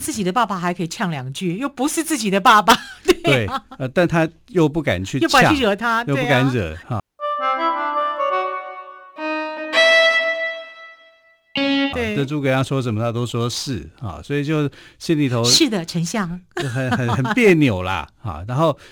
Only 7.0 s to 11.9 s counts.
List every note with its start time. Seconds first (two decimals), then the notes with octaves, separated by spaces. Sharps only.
7.22 D5
7.41 C4
7.58 E4
7.75 D4
7.95 D5
8.19 C#5
8.32 F#4
9.18 D#4
9.73 E5
11.57 C#4